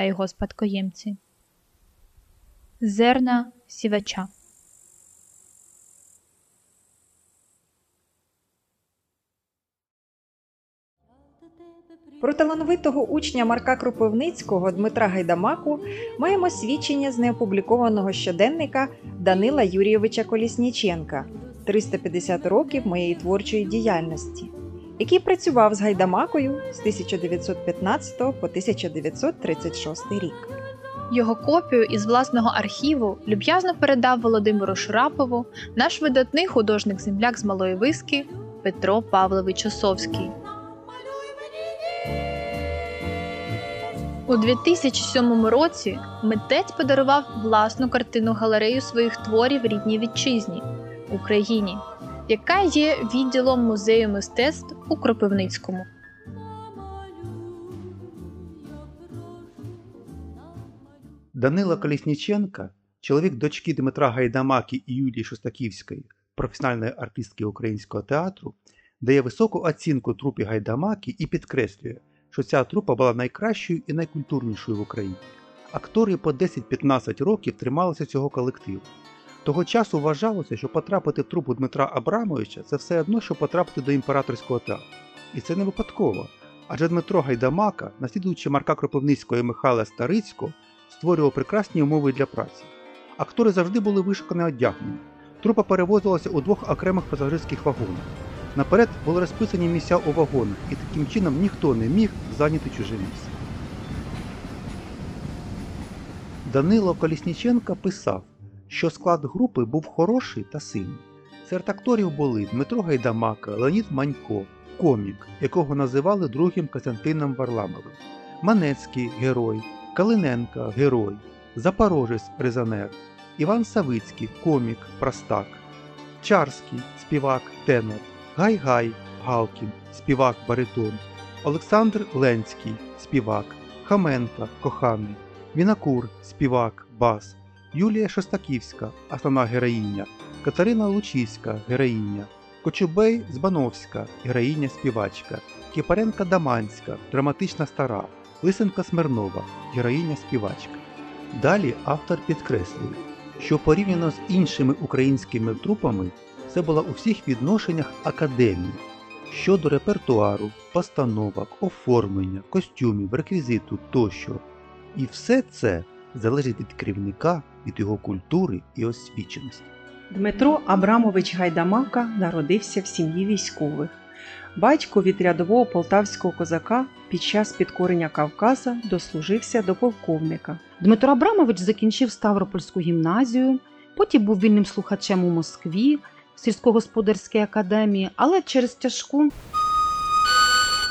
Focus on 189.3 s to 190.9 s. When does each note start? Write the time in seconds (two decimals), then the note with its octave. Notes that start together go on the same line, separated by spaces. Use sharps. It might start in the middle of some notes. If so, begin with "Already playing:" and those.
189.54 D#6
190.26 F#6